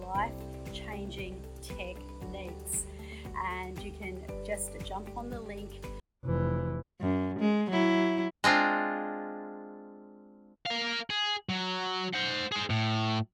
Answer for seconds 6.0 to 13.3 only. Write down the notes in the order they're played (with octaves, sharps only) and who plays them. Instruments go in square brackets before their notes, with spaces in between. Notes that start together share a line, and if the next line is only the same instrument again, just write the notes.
[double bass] F1 E3
[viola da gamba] F#2
G#3
F#3 E4
[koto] G#3 C4 D4 F4
[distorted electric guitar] A#4 F5
G#4
F#3
C5 F#5
G#4 C5
A2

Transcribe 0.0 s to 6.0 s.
life changing techniques. And you can just jump on the link